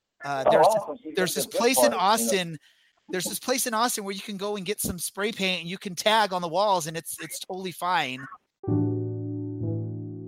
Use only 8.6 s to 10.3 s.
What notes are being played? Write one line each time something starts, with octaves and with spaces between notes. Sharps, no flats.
G4
A2 E3 D4 F#4
A2 E3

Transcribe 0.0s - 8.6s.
Uh, Oh, there's awesome. You there's this the good place in part, you know. Austin. There's this place in Austin where you can go and get some spray paint and you can tag on the walls and it's it's totally fine.